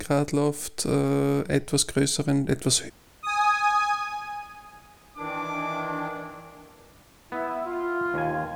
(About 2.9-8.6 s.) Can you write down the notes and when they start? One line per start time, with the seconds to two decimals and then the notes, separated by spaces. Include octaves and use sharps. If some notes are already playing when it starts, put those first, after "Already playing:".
3.23 G#5 D#6
5.17 D#3 E3 D4 D6
7.32 B3 E4
7.65 F4
8.14 D#2 G#5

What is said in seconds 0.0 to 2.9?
Grad Loft, äh, etwas größeren, etwas